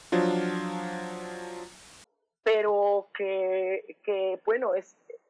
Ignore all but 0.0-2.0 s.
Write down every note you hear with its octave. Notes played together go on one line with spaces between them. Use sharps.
F3 F#3 D4 F4